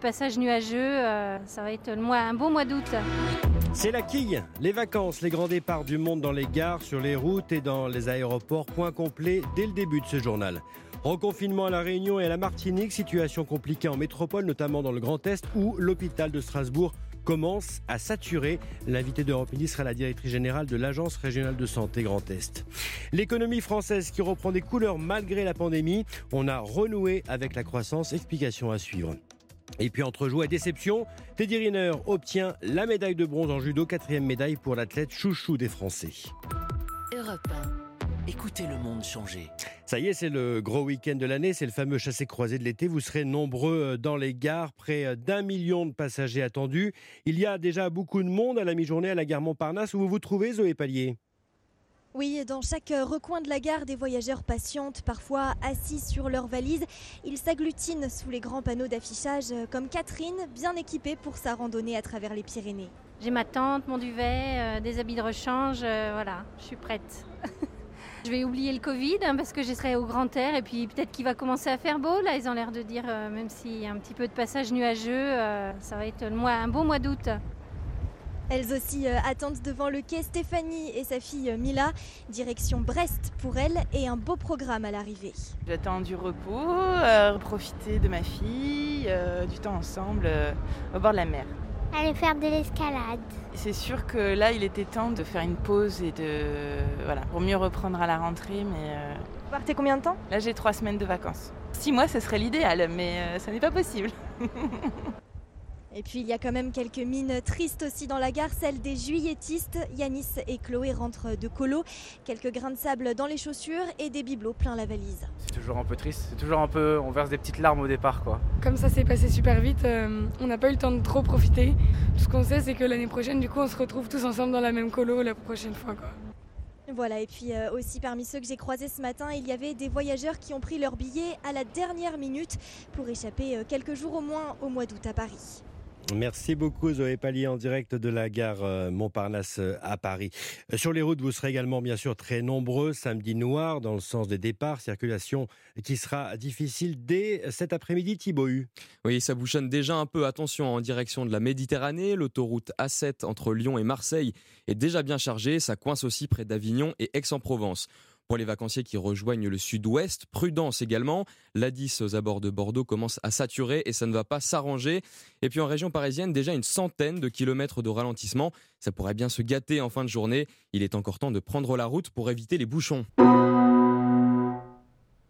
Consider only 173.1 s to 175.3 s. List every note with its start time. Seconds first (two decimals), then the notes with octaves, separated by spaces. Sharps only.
173.18 B2 F#4 C5 B5 D#6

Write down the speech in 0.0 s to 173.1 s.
passage nuageux, euh, ça va être le mois, un bon mois d'août. C'est la quille, les vacances, les grands départs du monde dans les gares, sur les routes et dans les aéroports. Point complet dès le début de ce journal. Reconfinement à La Réunion et à la Martinique, situation compliquée en métropole, notamment dans le Grand Est, où l'hôpital de Strasbourg commence à saturer. L'invité d'Europe Midi sera la directrice générale de l'Agence régionale de santé Grand Est. L'économie française qui reprend des couleurs malgré la pandémie. On a renoué avec la croissance. Explication à suivre. Et puis entre joie et déception, Teddy Riner obtient la médaille de bronze en judo, quatrième médaille pour l'athlète chouchou des Français. Europe 1. Écoutez le monde changer. Ça y est, c'est le gros week-end de l'année, c'est le fameux chassé-croisé de l'été. Vous serez nombreux euh, dans les gares, près d'un million de passagers attendus. Il y a déjà beaucoup de monde à la mi-journée à la gare Montparnasse où vous vous trouvez, Zoé Pallier. Oui, dans chaque recoin de la gare, des voyageurs patientent, parfois assis sur leurs valises. Ils s'agglutinent sous les grands panneaux d'affichage, comme Catherine, bien équipée pour sa randonnée à travers les Pyrénées. J'ai ma tente, mon duvet, euh, des habits de rechange, euh, voilà, je suis prête. je vais oublier le Covid hein, parce que je serai au grand air et puis peut-être qu'il va commencer à faire beau. Là, ils ont l'air de dire, euh, même s'il y a un petit peu de passage nuageux, ça va être le mois, un bon mois d'août. Elles aussi euh, attendent devant le quai Stéphanie et sa fille euh, Mila. Direction Brest pour elles et un beau programme à l'arrivée. J'attends du repos, euh, profiter de ma fille, euh, du temps ensemble euh, au bord de la mer. Aller faire de l'escalade. C'est sûr que là, il était temps de faire une pause et de voilà pour mieux reprendre à la rentrée. Mais euh, Vous partez combien de temps? là, j'ai trois semaines de vacances. Six mois, ce serait l'idéal, mais euh, ça n'est pas possible. Et puis il y a quand même quelques mines tristes aussi dans la gare, celle des juilletistes. Yanis et Chloé rentrent de colo, quelques grains de sable dans les chaussures et des bibelots plein la valise. C'est toujours un peu triste, c'est toujours un peu, on verse des petites larmes au départ quoi. Comme ça s'est passé super vite, euh, on n'a pas eu le temps de trop profiter. Tout ce qu'on sait, c'est que l'année prochaine, du coup, on se retrouve tous ensemble dans la même colo la prochaine fois. Quoi. Voilà, et puis euh, aussi parmi ceux que j'ai croisés ce matin, il y avait des voyageurs qui ont pris leur billet à la dernière minute pour échapper euh, quelques jours au moins au mois d'août à Paris. Merci beaucoup Zoé Pallier en direct de la gare euh, Montparnasse euh, à Paris. Euh, Sur les routes, vous serez également bien sûr très nombreux. Samedi noir dans le sens des départs, circulation qui sera difficile dès cet après-midi. Thibaut. Oui, ça bouchonne déjà un peu. Attention en direction de la Méditerranée. L'autoroute A7 entre Lyon et Marseille est déjà bien chargée. Ça coince aussi près d'Avignon et Aix-en-Provence. Pour les vacanciers qui rejoignent le sud-ouest, prudence également. L'A10 aux abords de Bordeaux commence à saturer et ça ne va pas s'arranger. Et puis en région parisienne, déjà une centaine de kilomètres de ralentissement. Ça pourrait bien se gâter en fin de journée. Il est encore temps de prendre la route pour éviter les bouchons.